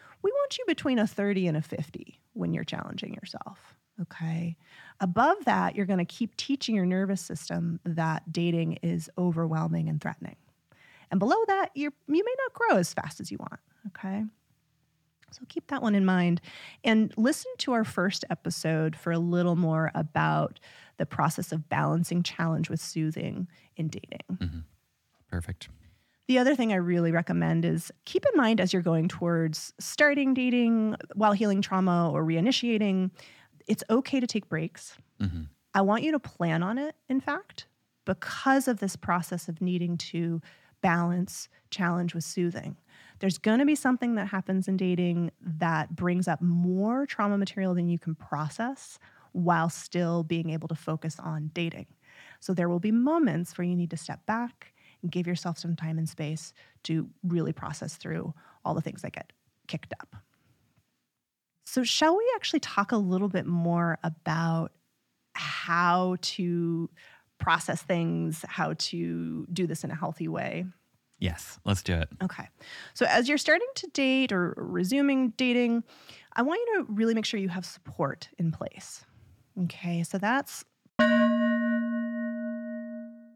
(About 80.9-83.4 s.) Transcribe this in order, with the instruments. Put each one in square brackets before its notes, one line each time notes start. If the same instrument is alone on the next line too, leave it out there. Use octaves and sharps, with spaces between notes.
[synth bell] A#3 D#5 F#6 A#6